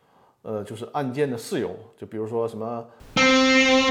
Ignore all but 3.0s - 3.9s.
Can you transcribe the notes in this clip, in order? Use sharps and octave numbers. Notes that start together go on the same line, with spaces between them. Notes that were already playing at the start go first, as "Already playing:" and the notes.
C4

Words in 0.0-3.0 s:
呃，就是案件的事由，就比如说什么